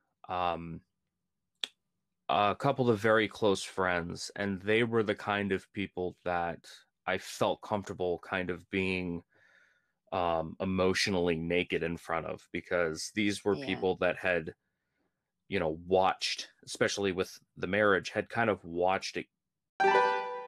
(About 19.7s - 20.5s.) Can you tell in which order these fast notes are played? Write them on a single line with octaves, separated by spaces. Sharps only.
G5 G4 A5 B5 B4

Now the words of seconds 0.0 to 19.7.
Um a couple of very close friends and they were the kind of people that i felt comfortable kind of being um emotionally naked in front of because these were Yeah. people that had you know watched especially with the marriage had kind of watched it